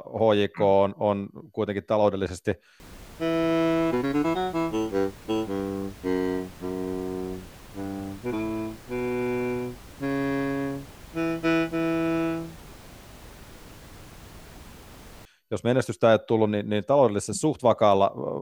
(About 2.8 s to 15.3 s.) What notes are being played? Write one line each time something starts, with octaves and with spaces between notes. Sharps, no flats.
E3
B2
C#3
D3
E3
F#3
E3
A2
G2
A2
G2
F#2
F#2
G2
B2
A2
B2
C#3
E3
E3
E3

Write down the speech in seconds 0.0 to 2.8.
HJK on, on kuitenkin taloudellisesti,